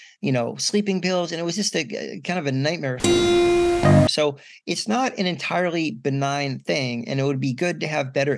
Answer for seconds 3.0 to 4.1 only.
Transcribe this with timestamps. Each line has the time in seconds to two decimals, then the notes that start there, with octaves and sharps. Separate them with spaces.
3.04 F4
3.83 G1 D#5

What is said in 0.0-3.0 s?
you know sleeping pills and it was just a kind of a nightmare.